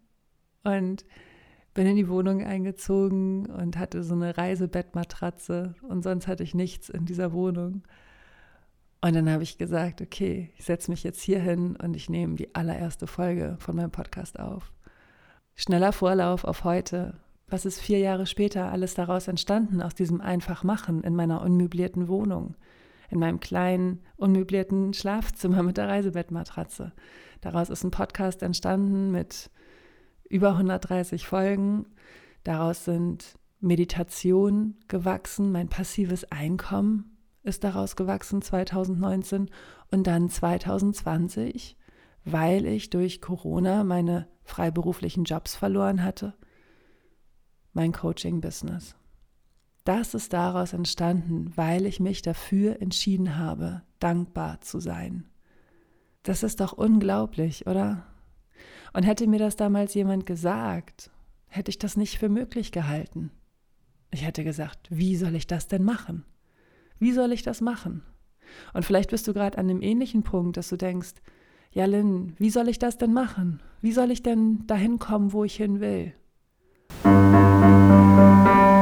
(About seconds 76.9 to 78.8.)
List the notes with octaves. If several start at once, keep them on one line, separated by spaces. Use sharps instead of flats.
G2
G2
G2
G3
G3
G3